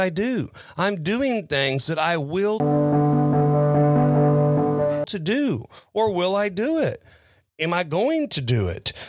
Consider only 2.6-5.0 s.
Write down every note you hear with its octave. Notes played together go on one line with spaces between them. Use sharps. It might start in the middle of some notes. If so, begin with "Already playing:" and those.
Already playing: D3 B3
D4
D3
B3
D3
D4
D3
B3
D3
D4
D3
D4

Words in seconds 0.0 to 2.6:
I do. I'm doing things that I will